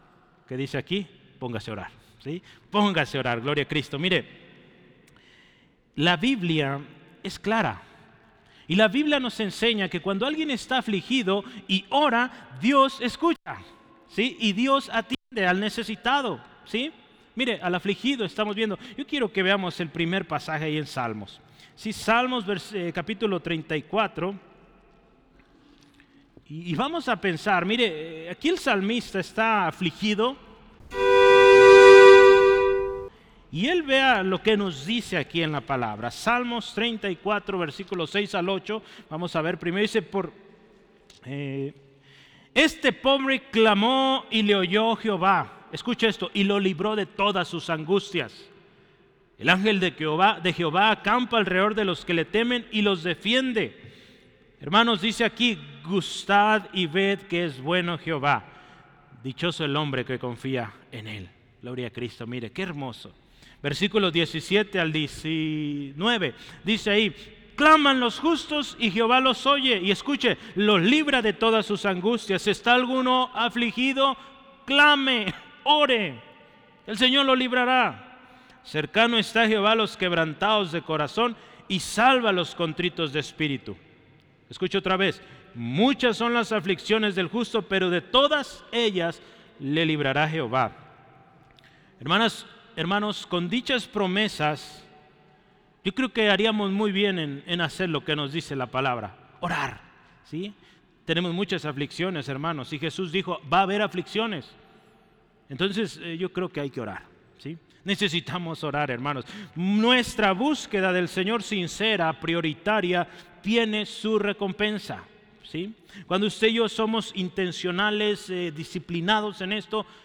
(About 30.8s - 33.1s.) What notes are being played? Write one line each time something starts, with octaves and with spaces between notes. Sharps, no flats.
G4 B4